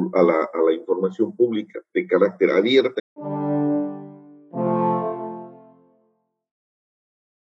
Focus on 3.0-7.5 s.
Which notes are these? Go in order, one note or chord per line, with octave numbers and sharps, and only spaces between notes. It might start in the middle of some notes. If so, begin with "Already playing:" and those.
D3 G3 D4
C3 F3 A3